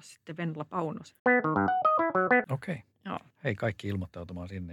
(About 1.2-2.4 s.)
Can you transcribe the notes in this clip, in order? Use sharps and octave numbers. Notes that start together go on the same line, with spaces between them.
B3
D#3
G2
F#5
D#5
E4
F#3
B3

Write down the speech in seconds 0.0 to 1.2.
sitten Venla Paunos.